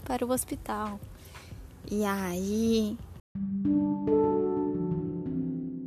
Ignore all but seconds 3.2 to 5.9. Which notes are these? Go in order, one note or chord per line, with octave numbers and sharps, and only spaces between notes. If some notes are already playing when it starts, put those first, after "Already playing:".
G3
D4
A4
F#4
D4
F3
E3
C4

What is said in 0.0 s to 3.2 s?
para o hospital. E aí